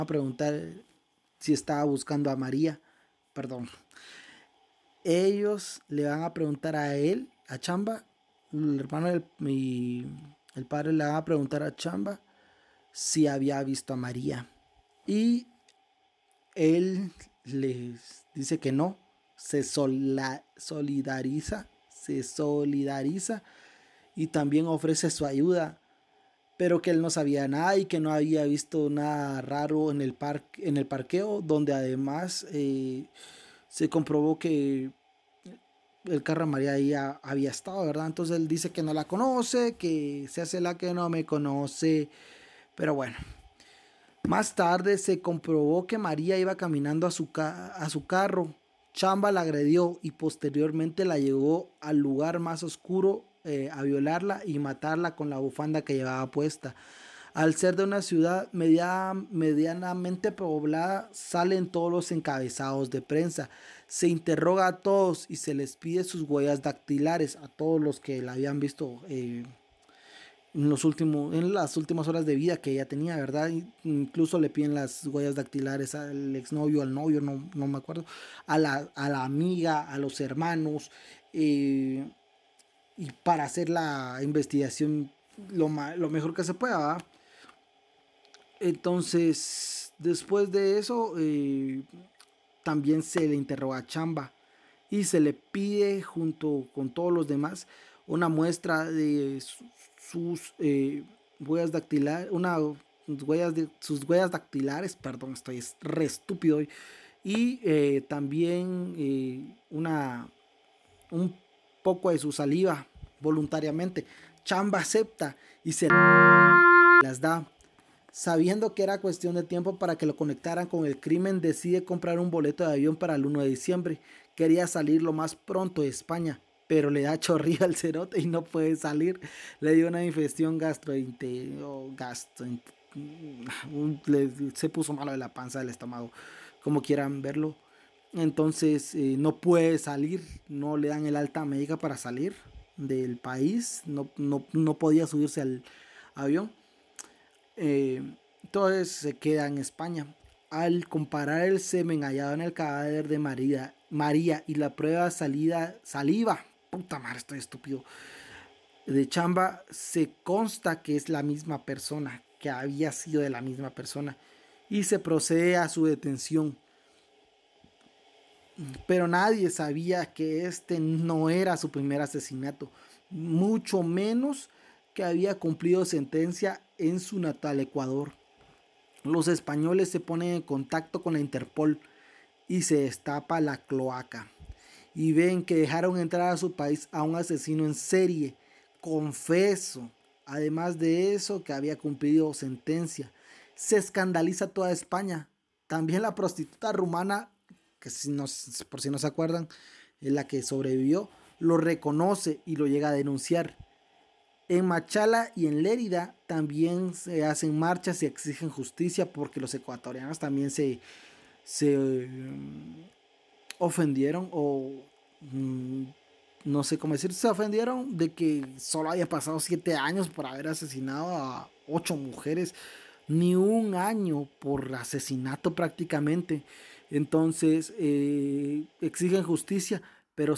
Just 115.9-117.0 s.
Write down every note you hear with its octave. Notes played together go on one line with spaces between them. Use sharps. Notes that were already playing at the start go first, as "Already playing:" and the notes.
Already playing: D#3 F#3 A#3 F4